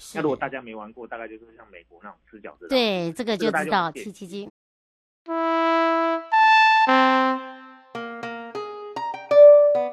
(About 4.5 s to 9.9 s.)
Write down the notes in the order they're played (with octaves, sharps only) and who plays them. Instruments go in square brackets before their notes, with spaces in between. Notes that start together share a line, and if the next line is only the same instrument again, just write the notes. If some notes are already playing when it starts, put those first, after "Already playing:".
[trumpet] E4
A5
C4
[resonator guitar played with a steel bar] A#3
A#3
G#4
A#5
G5
D5
B3